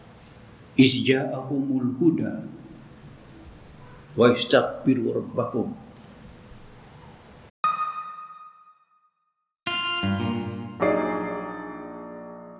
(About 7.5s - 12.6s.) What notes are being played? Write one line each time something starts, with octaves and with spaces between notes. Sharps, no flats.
D#6
F4
G2
A#2
A#1 F#3 D#4 G#4 D5 C7